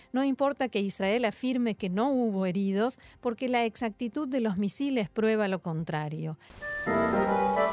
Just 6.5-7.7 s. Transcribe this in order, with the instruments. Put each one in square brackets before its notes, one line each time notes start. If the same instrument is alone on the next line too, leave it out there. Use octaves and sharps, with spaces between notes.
[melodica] D5
[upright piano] F1 A#3 [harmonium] E4 [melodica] A4 D#5 F5
[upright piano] G3 [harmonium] A#4 D#5 [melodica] C5
[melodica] C#4 [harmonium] B4
[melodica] A3 E5 B5 [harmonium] A4 D5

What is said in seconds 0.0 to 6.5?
No importa que Israel afirme que no hubo heridos, porque la exactitud de los misiles prueba lo contrario.